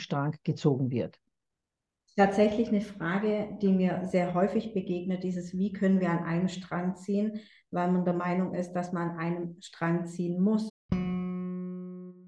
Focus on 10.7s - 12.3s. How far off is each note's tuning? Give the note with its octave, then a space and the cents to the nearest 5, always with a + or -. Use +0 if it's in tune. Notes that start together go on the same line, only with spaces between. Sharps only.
F#3 -35